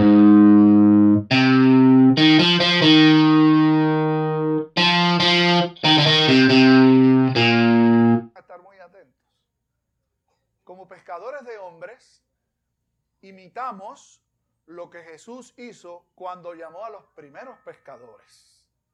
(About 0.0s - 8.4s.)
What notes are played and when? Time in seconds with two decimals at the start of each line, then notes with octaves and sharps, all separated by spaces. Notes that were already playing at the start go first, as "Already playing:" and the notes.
Already playing: G#2
1.31 C3
2.17 D#3
2.39 F3
2.60 F3
2.82 D#3
4.77 F3
5.20 F3
5.84 D#3
5.98 D3
6.06 D#3
6.28 C3
6.49 C3
7.36 A#2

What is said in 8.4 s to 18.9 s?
a estar muy atentos como pescadores de hombres, imitamos lo que Jesús hizo cuando llamó a los primeros pescadores,